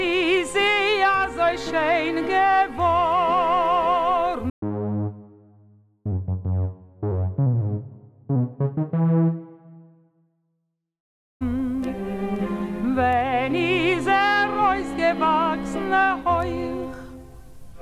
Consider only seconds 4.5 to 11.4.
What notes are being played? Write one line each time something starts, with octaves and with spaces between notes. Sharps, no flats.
G#2
G#2
F#2
F#2
F#2
G#2
F#2
C#3
B2
A#2
G#2
C#3
B2
C#3
D#3
E3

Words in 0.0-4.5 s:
ich sie ja so schön geworden.